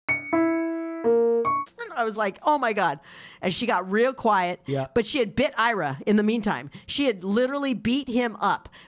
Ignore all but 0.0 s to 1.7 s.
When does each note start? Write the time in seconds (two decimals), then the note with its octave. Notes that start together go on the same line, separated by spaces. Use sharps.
0.09 C#7
0.33 E4
1.04 A#3
1.45 C#6